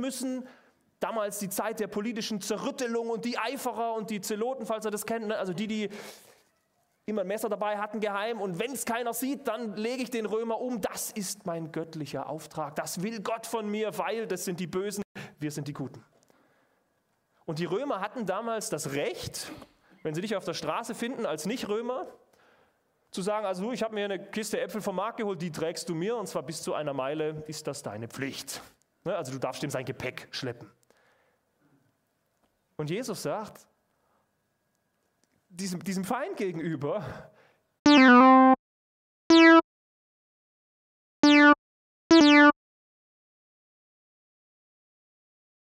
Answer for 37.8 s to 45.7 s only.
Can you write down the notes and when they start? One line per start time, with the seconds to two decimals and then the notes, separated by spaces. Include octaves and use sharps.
37.86 D4
37.97 C4
38.08 B3
38.20 C4
39.30 E4
41.23 D4
42.11 E4
42.21 D4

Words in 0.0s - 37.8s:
müssen. Damals die Zeit der politischen Zerrüttelung und die Eiferer und die Zeloten, falls ihr das kennt, ne? also die, die immer ein Messer dabei hatten, geheim. Und wenn es keiner sieht, dann lege ich den Römer um. Das ist mein göttlicher Auftrag. Das will Gott von mir, weil das sind die Bösen, wir sind die Guten. Und die Römer hatten damals das Recht, wenn sie dich auf der Straße finden als Nicht-Römer, zu sagen, also ich habe mir eine Kiste Äpfel vom Markt geholt, die trägst du mir und zwar bis zu einer Meile ist das deine Pflicht. Ne, also du darfst ihm sein Gepäck schleppen. Und Jesus sagt, diesem, diesem Feind gegenüber,